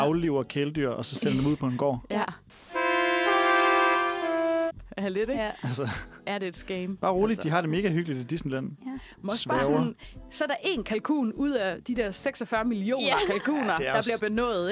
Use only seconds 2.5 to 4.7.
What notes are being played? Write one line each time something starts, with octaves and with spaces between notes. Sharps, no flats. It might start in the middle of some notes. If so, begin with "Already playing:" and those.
E4 F4 C5
G4
E4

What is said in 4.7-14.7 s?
ja lidt, ikke? Ja. Altså, Er det et scam? bare roligt, Altså. de har det mega hyggeligt i Disneyland. Måske bare sådan, så er der en kalkun ud af de der 46 millioner Ja. kalkuner, Ja, er der også- bliver benådet.